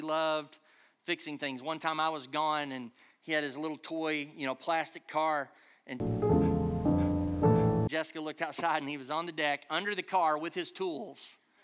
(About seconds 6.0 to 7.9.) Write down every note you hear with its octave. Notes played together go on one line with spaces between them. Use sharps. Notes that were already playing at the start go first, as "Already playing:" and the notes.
Already playing: A#1 A2 F#3 A4
G#4
E2 C#3 F3 G#3 A4
G1 F2 D3
A#1 A2 E3 A4